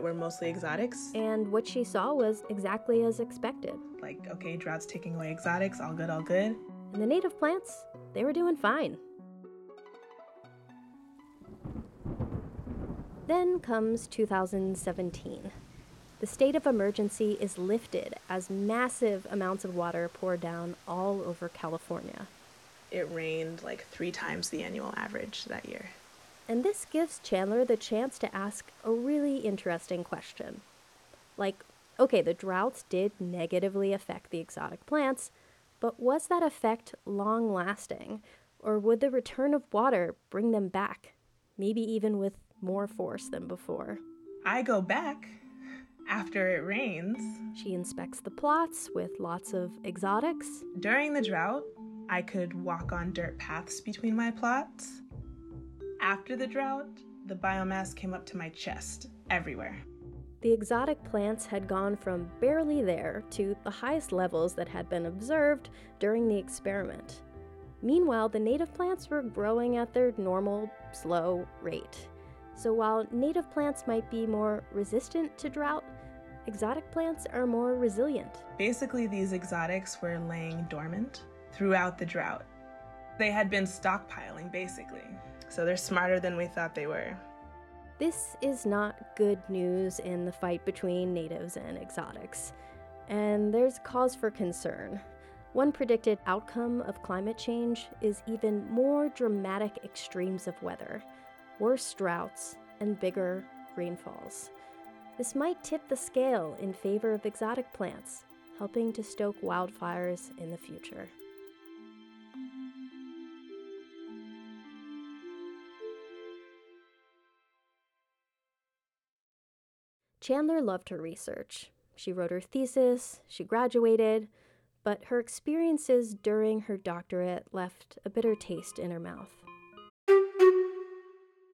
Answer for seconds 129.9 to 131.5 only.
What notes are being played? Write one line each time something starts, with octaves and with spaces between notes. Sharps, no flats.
G4
F#4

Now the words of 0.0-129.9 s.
were mostly exotics. And what she saw was exactly as expected. Like, okay, drought's taking away exotics, all good, all good. And the native plants, they were doing fine. Then comes 2017. The state of emergency is lifted as massive amounts of water pour down all over California. It rained like three times the annual average that year. And this gives Chandler the chance to ask a really interesting question. Like, okay, the droughts did negatively affect the exotic plants, but was that effect long lasting? Or would the return of water bring them back, maybe even with more force than before? I go back after it rains. She inspects the plots with lots of exotics. During the drought, I could walk on dirt paths between my plots. After the drought, the biomass came up to my chest everywhere. The exotic plants had gone from barely there to the highest levels that had been observed during the experiment. Meanwhile, the native plants were growing at their normal, slow rate. So while native plants might be more resistant to drought, exotic plants are more resilient. Basically, these exotics were laying dormant throughout the drought. They had been stockpiling, basically. So they're smarter than we thought they were. This is not good news in the fight between natives and exotics, and there's cause for concern. One predicted outcome of climate change is even more dramatic extremes of weather, worse droughts, and bigger rainfalls. This might tip the scale in favor of exotic plants, helping to stoke wildfires in the future. Chandler loved her research. She wrote her thesis, she graduated, but her experiences during her doctorate left a bitter taste in her mouth.